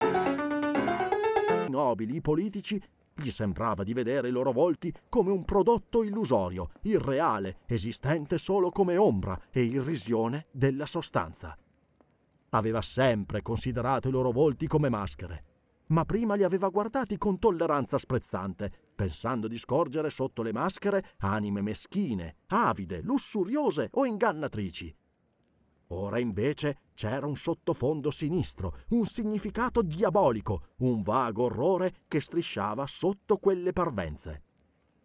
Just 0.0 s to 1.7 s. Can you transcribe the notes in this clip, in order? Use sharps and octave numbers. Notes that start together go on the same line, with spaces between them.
D2 C#3 F#3 A4
F#4
C#4
D4
D4
D4
C#2 B2 G#3 C#4
F4
F#4
G#4
A4
G#4
F3 G#3 A4